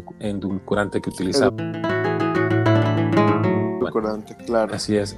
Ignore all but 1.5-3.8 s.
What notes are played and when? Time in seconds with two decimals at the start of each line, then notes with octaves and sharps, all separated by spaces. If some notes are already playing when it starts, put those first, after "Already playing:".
Already playing: A2
1.58 E3
1.74 E3
1.84 E4
1.89 A2 F#4
2.04 E3 G#4
2.20 E3 G#4
2.35 A2 F#4
2.50 A2 F#4
2.66 A2 E4
2.75 D4
2.82 E3 E4
2.97 E3
3.12 A2 G#3
3.27 G#2 A3
3.44 F#3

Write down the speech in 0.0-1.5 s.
endulcorante que utilizaban.